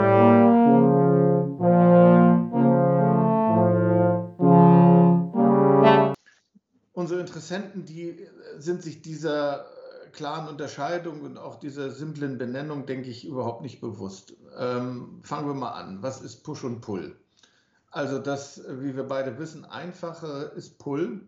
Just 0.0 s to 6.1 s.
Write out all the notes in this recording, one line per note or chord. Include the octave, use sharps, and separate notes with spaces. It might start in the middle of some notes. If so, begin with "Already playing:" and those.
Already playing: A2 G3
A#3
C#3 F3
A#2 F3
C#3 F3 A#3
A3
A2 F3
C#3 F3
C#3 G3 A#3
A3